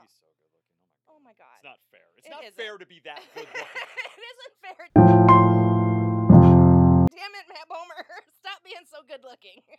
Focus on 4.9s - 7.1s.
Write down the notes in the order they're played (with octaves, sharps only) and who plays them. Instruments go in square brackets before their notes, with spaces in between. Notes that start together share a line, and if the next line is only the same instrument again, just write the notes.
[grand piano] A2 F3 G5
C6
F2 C3 F3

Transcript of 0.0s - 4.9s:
He's so good looking. Oh my god. It's not fair. It's It not isn't. fair to be that good looking. it isn't fair.